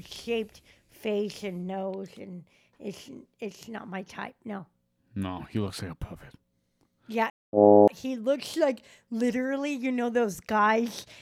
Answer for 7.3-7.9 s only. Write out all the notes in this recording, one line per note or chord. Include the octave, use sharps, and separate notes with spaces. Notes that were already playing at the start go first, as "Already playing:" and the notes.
G#2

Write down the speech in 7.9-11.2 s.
he looks like literally, you know, those guys